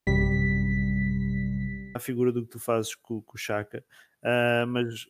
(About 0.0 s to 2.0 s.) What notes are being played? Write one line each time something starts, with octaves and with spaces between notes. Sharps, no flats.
A1 F#2 C3 G3 B6